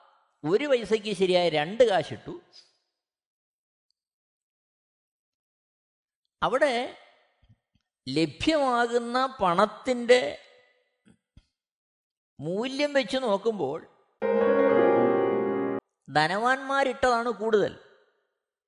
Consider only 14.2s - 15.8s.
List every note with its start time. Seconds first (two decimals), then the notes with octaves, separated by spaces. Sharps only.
14.22 G#3 A#4 C5
14.36 C5
14.41 B4 C#5
14.46 C#4
14.59 A#4 C5
14.69 B2 G#4
14.77 F4 G4
14.95 B2
15.20 G#3
15.46 C#4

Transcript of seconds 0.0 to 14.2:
ഒരു പൈസയ്ക്ക് ശരിയായ രണ്ട് കാശിട്ടു. അവിടെ ലഭ്യമാകുന്ന പണത്തിന്റെ മൂല്യം വെച്ച് നോക്കുമ്പോൾ